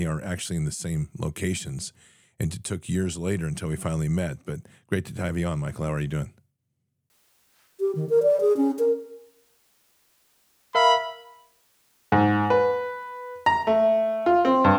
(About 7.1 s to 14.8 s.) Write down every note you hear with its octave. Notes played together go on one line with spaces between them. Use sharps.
G4
D#3
A#4
D5
G#4
C#4
A#4
A#4 E5 F5 B5
G#2
B4
A#5
A3
F4
C4
G2